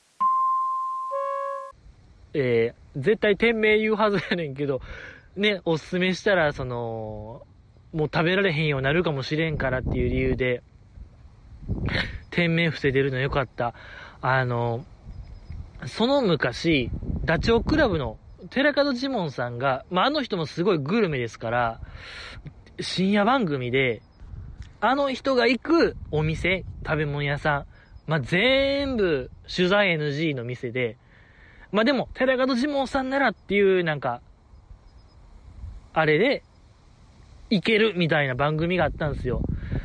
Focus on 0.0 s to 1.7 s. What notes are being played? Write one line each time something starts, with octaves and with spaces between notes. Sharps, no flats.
C6
C#5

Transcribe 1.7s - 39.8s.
えー、絶対店名言うはずやねんけど、ね、おすすめしたら、その、もう食べられへんようになるかもしれんからっていう理由で、店名伏せてるのよかった。あの、その昔、ダチョウ倶楽部の寺門ジモンさんが、まあ、あの人もすごいグルメですから、深夜番組で、あの人が行くお店、食べ物屋さん、まあ、全部取材 NG の店で、まあでも、寺門ジモンさんならっていう、なんか、あれで、いけるみたいな番組があったんですよ。